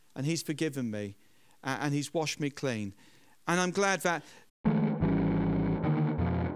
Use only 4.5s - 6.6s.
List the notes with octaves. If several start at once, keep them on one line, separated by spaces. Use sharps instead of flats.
D#3 F3 G#3 A3
G#1 E3 G3 C#4
D3 D#3 G3 A#3
F2 B2 F3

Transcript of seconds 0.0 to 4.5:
and He's forgiven me and He's washed me clean. And I'm glad that